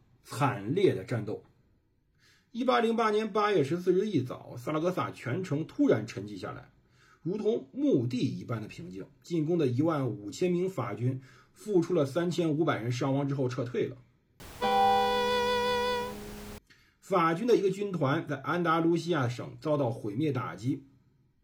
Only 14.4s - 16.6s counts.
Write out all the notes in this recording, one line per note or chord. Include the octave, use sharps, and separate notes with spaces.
G#2 B4 G5